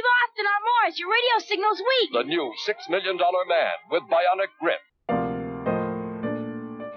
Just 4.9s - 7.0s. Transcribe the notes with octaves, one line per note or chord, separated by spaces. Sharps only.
D2 C3 F3 A#3 D5 F5
A2 F3 A#3 C5 D#5
A#2 A3 D4 D5
D5